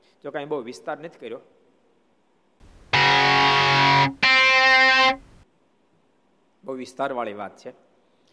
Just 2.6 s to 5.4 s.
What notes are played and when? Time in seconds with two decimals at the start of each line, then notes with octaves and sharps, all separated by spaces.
2.94 C#3 F#4
4.24 C4